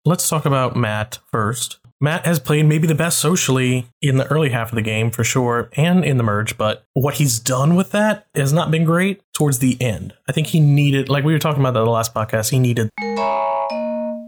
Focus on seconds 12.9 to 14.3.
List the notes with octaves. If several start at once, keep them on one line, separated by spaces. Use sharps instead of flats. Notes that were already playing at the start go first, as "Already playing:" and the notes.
G#3 A#4
C#5 E5 G#5 A#5 B5 C#6
A#3 D#5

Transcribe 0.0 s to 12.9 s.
Let's talk about Matt first. Matt has played maybe the best socially in the early half of the game for sure, and in the merge, but what he's done with that has not been great towards the end. I think he needed, like we were talking about that the last podcast, he needed